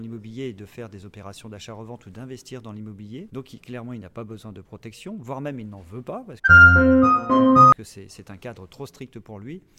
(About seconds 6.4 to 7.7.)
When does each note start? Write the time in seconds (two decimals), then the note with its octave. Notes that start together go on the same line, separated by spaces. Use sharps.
6.45 G6
6.49 F2 F6
6.76 C4
7.02 A#2 D#6
7.29 C4 C6
7.56 C3 D#6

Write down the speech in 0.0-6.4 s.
l'immobilier et de faire des opérations d'achat-revente ou d'investir dans l'immobilier. Donc clairement, il n'a pas besoin de protection, voire même il n'en veut pas parce